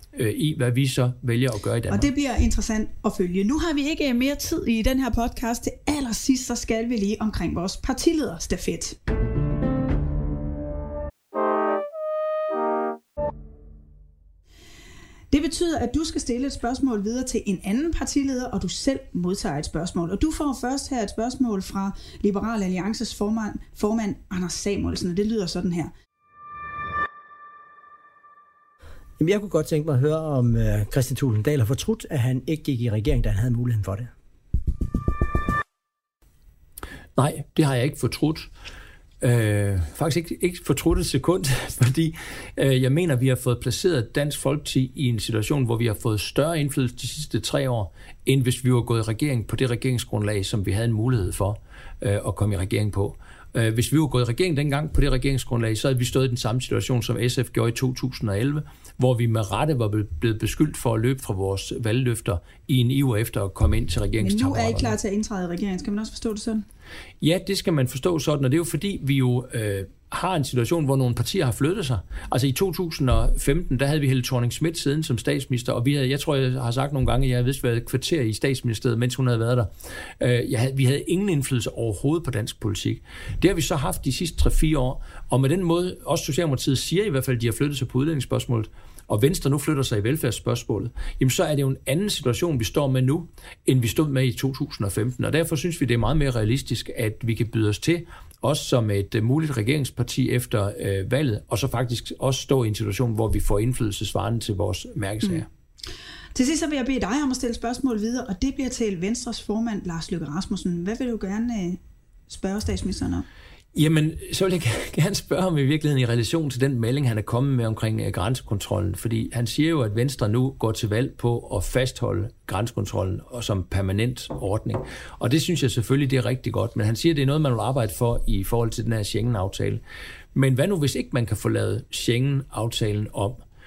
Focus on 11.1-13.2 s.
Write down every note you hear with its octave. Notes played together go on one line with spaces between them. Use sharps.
A3 D#4 G4 C5
D5
D#5
A#3 D#4 G4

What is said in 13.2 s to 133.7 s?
Det betyder, at du skal stille et spørgsmål videre til en anden partileder, og du selv modtager et spørgsmål. Og du får først her et spørgsmål fra Liberal Alliances formand, formand Anders Samuelsen, og det lyder sådan her. Jamen, jeg kunne godt tænke mig at høre, om uh, Christian Tulendal har fortrudt, at han ikke gik i regering, da han havde muligheden for det. Nej, det har jeg ikke fortrudt. Øh, faktisk ikke, ikke fortrudt et sekund, fordi øh, jeg mener, at vi har fået placeret Dansk Folkeparti i en situation, hvor vi har fået større indflydelse de sidste tre år, end hvis vi var gået i regering på det regeringsgrundlag, som vi havde en mulighed for øh, at komme i regering på. Øh, hvis vi var gået i regering dengang på det regeringsgrundlag, så havde vi stået i den samme situation, som SF gjorde i 2011, hvor vi med rette var blevet beskyldt for at løbe fra vores valgløfter i en iver efter at komme ind til regeringstaburetterne. Men nu er I klar til at indtræde i regeringen. Skal man også forstå det sådan? Ja, det skal man forstå sådan, og det er jo fordi, vi jo øh, har en situation, hvor nogle partier har flyttet sig. Altså i 2015, der havde vi Helle thorning Schmidt siden som statsminister, og vi havde, jeg tror, jeg har sagt nogle gange, at jeg havde vist været kvarter i statsministeriet, mens hun havde været der. Øh, jeg havde, vi havde ingen indflydelse overhovedet på dansk politik. Det har vi så haft de sidste 3-4 år, og med den måde, også Socialdemokratiet siger i hvert fald, at de har flyttet sig på udlændingsspørgsmålet, og Venstre nu flytter sig i velfærdsspørgsmålet, jamen så er det jo en anden situation, vi står med nu, end vi stod med i 2015. Og derfor synes vi, det er meget mere realistisk, at vi kan byde os til, også som et øh, muligt regeringsparti efter øh, valget, og så faktisk også stå i en situation, hvor vi får indflydelse svarende til vores mærkesager. Mm. Til sidst så vil jeg bede dig om at stille spørgsmål videre, og det bliver til Venstres formand, Lars Løkke Rasmussen. Hvad vil du gerne øh, spørge statsministeren om? Jamen, så vil jeg gerne spørge ham i virkeligheden i relation til den melding, han er kommet med omkring øh, grænsekontrollen. Fordi han siger jo, at Venstre nu går til valg på at fastholde grænsekontrollen og som permanent ordning. Og det synes jeg selvfølgelig, det er rigtig godt. Men han siger, at det er noget, man vil arbejde for i forhold til den her Schengen-aftale. Men hvad nu, hvis ikke man kan få lavet Schengen-aftalen om?